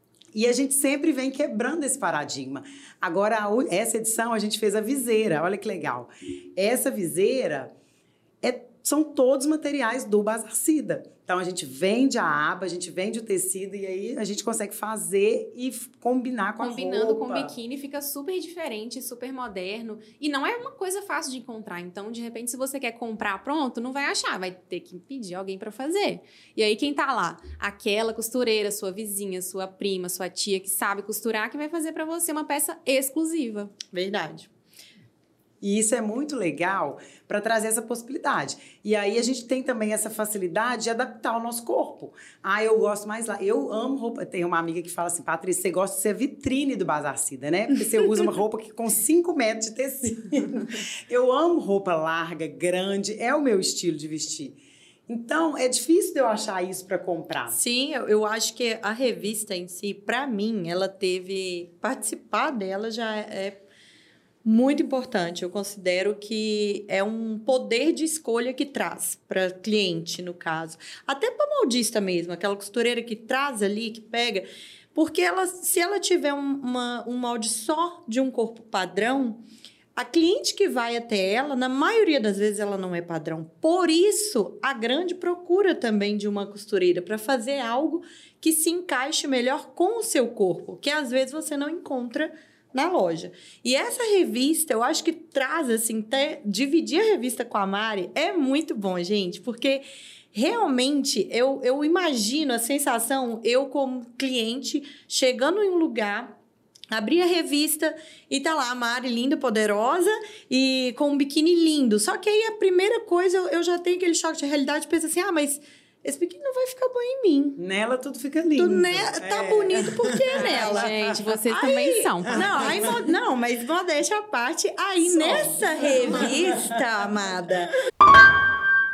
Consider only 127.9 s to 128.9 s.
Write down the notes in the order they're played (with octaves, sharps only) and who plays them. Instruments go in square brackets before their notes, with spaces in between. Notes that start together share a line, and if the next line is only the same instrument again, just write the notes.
[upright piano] D6
C#6
G6